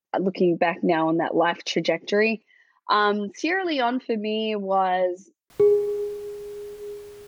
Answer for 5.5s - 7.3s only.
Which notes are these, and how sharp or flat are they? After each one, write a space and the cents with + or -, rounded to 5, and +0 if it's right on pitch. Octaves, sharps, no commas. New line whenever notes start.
G#4 -15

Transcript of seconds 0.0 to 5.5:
Looking back now on that life trajectory, um, Sierra Leone for me was,